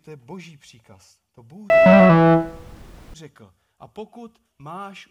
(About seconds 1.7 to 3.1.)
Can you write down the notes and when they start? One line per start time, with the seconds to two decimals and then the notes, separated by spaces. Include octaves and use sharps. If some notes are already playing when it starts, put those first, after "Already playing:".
Already playing: E5
1.86 F#3
1.93 G3
2.00 F#3
2.09 E3